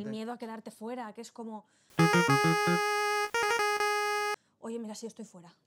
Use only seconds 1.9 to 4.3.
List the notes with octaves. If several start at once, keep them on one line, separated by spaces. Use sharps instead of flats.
E3 G#4
F3 A#4
C#3 G#4
E3
F3
A#4
G#4
A#4
G#4
G#4